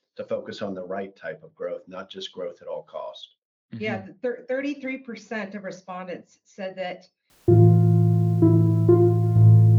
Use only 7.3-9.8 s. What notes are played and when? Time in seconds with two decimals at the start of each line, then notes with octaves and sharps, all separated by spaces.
7.48 A2 E3 F4
8.42 A2 E3 E4
8.89 F4
9.35 A2 E3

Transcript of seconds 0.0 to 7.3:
to focus on the right type of growth, not just growth at all cost. Mm-hmm. Yeah, 33% of respondents said that